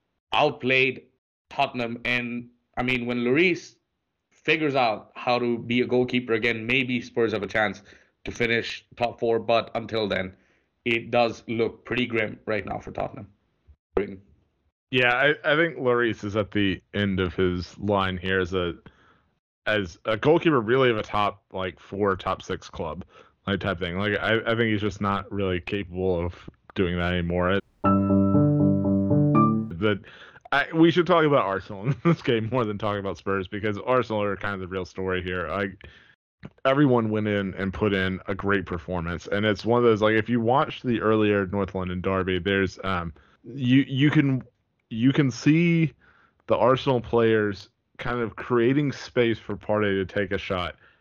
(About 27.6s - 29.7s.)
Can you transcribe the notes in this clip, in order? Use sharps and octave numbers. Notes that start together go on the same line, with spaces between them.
G2 E6
G2
D3
G2
G2
D3
A2 D6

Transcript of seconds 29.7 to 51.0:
That we should talk about Arsenal in this game more than talking about Spurs because Arsenal are kind of the real story here. Like everyone went in and put in a great performance, and it's one of those like if you watch the earlier North London derby, there's um you you can you can see the Arsenal players kind of creating space for Partey to take a shot